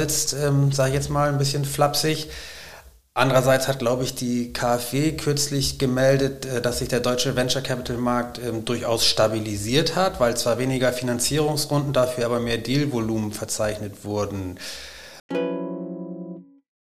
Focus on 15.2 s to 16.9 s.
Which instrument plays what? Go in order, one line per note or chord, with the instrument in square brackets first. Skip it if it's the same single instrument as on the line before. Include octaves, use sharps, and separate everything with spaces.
[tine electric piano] F3 F#3 E4 [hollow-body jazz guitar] C#4 B4